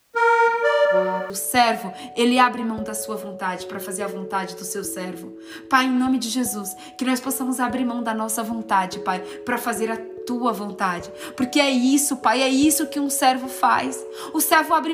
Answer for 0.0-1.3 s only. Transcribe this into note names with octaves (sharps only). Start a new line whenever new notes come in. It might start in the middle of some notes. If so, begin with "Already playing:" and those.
A#4
D5
F#3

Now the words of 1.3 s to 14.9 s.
O servo, ele abre mão da sua vontade para fazer a vontade do seu servo. Pai, em nome de Jesus, que nós possamos abrir mão da nossa vontade, Pai, para fazer a tua vontade. Porque é isso, Pai, é isso que um servo faz. O servo abre